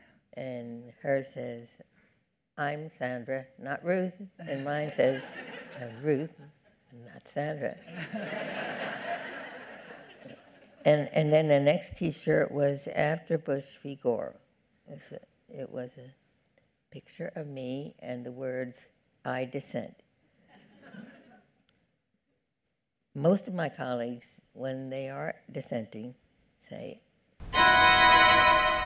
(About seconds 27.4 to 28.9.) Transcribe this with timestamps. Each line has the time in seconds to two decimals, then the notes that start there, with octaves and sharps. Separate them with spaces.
27.52 E4 D#5 F#5 B5 C6